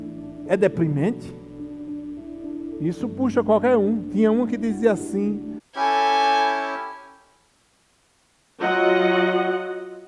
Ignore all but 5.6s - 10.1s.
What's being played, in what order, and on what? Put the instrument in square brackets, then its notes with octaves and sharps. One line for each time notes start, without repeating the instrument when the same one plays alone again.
[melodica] C#4 E4 G4 [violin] A4 G#5
[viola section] F#3 F4 D#5 F#5